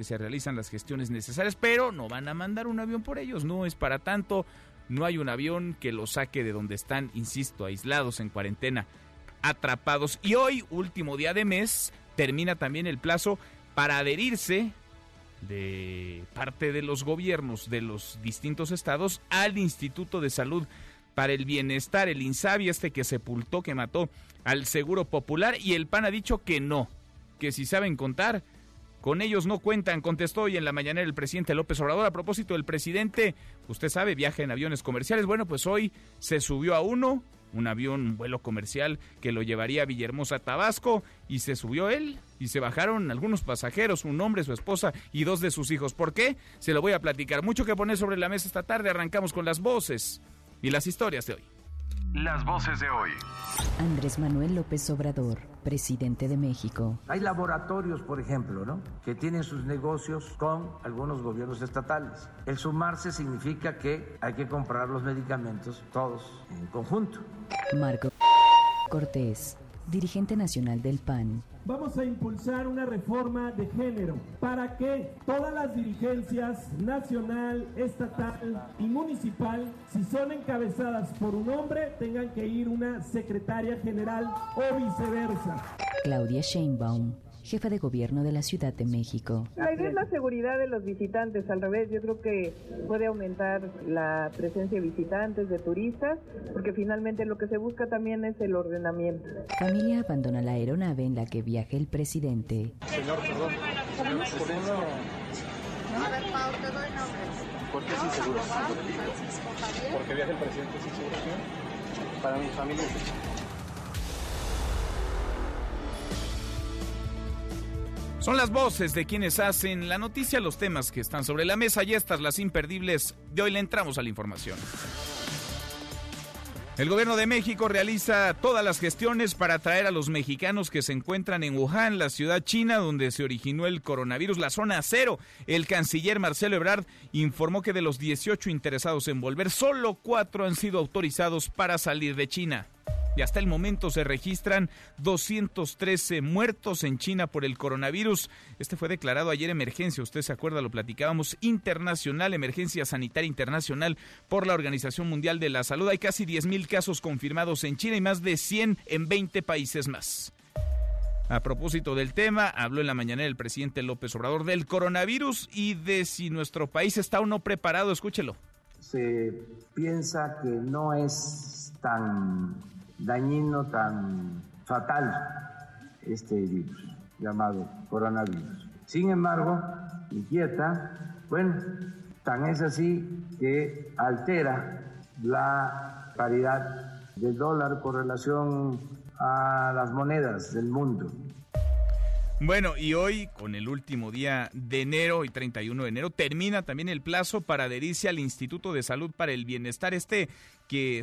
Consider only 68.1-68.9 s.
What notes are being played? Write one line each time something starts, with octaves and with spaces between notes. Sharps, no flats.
A#5